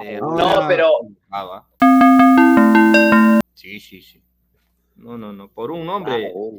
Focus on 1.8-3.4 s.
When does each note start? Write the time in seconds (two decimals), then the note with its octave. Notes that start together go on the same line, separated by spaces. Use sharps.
1.82 C4
2.01 C4
2.19 C4
2.38 E4
2.57 A3
2.75 E4
2.94 D5
3.12 A3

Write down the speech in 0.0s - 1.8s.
De No, verdad, pero- equivocado, ¿ah?